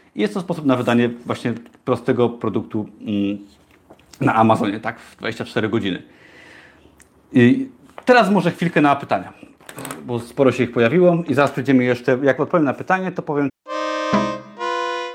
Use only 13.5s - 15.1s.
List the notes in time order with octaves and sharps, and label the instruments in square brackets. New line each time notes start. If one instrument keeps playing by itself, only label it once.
[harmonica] D#4 C5 D5
[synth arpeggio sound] C2 G#3 E4
[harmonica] F4 B4